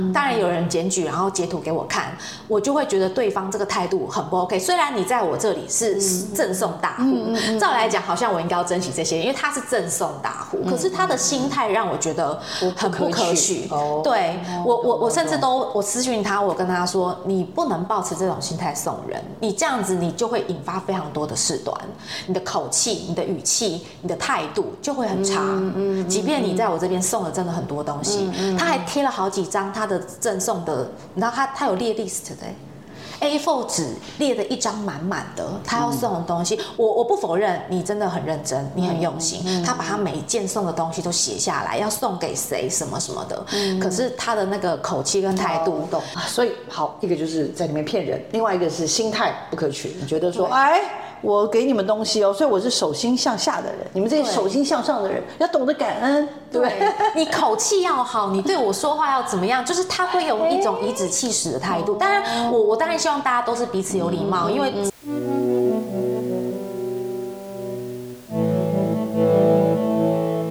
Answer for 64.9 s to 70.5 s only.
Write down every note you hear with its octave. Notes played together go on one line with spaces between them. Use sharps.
B2 D4
C#4
B3
A3
B2 G3
A3
F#3
G3
B2
B2
A2 E3 A3
F#3
G3
A3
A2 E3 A3
G3
G3
A3
A2 E3